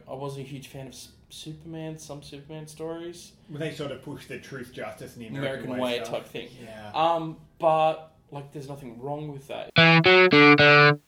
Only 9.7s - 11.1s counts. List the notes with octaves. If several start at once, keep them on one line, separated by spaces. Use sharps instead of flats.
E3
F#3
D3
D3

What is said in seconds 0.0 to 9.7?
I wasn't a huge fan of Superman. Some Superman stories, When they sort of push the truth, justice, and the American, American, way, stuff. type thing. Yeah. Um, but like, there's nothing wrong with that.